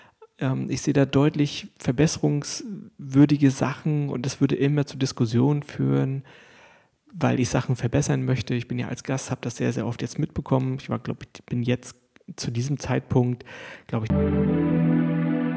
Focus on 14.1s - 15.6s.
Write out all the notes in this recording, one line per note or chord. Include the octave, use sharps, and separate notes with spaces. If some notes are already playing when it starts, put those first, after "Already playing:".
Already playing: E2 D3 G3 D4 A4
E3 B3 D4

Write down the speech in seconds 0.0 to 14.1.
Ähm, ich sehe da deutlich verbesserungswürdige Sachen und das würde immer zu Diskussionen führen weil ich Sachen verbessern möchte. Ich bin ja als Gast, habe das sehr, sehr oft jetzt mitbekommen. Ich war, glaube ich, bin jetzt zu diesem Zeitpunkt, glaube ich,